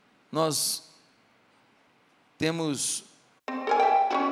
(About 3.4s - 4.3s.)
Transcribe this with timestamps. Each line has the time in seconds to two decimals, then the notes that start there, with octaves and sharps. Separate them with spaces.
3.48 C4
3.67 A4 A#4 G#5
3.80 E5 G5
4.10 C#4 E4 F#4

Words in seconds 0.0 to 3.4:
nós temos